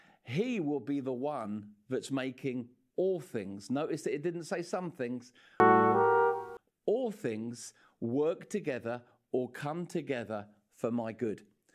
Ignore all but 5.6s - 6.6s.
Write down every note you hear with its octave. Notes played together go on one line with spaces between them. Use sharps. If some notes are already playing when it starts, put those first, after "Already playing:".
Already playing: A2 G3 F#4 A4
G4 A#4